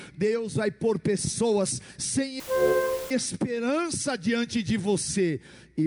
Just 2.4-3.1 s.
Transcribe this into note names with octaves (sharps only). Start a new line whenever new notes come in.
D2 C5